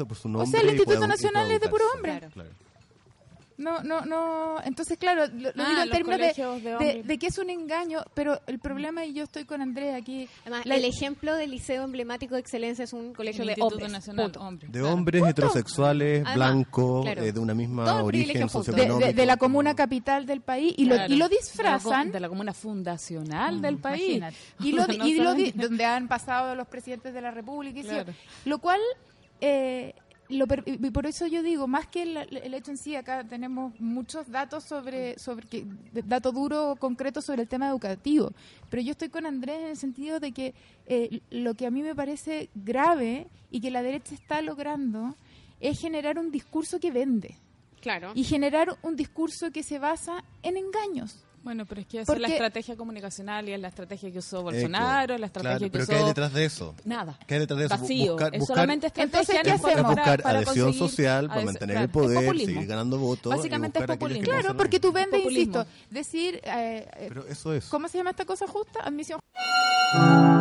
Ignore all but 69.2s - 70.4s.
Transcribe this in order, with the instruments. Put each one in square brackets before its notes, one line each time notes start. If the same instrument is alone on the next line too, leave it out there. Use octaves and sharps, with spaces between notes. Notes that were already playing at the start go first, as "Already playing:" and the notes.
[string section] F#5 F6
[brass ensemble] C#3 E3 G4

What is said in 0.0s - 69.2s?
por su nombre. O sea, el Instituto Nacional es de puro hombre. Claro. No, no, no. Entonces, claro, lo, ah, digo en términos de, de, que es un engaño, pero el problema, y yo estoy con Andrea aquí. Además, el ejemplo del liceo emblemático de excelencia es un colegio de hombres. Nacional, De hombres heterosexuales, blancos, eh, de una misma origen socioeconómico. De, la comuna capital del país y, lo, y lo disfrazan. De la, comuna fundacional del país. Y lo, y donde han pasado los presidentes de la República. Y lo cual. Eh, lo y por eso yo digo, más que el, hecho en sí, acá tenemos muchos datos sobre, sobre que, datos duros, concretos sobre el tema educativo, pero yo estoy con Andrés en el sentido de que eh, lo que a mí me parece grave y que la derecha está logrando es generar un discurso que vende. Claro. Y generar un discurso que se basa en engaños. Bueno, pero es que esa es la estrategia comunicacional y es la estrategia que usó Bolsonaro, la estrategia que usó... ¿Pero qué hay detrás de eso? Nada. ¿Qué hay detrás de eso? Vacío. Buscar, es solamente estrategia Entonces, ¿qué hacemos? Para, buscar adhesión social, para mantener el poder, seguir ganando votos. Básicamente es populismo. Claro, porque tú vendes, insisto, decir... Eh, eh, pero eso es... ¿Cómo se llama esta cosa justa? Admisión